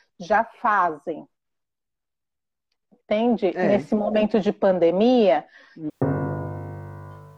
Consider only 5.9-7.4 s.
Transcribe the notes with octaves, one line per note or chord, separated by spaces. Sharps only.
G1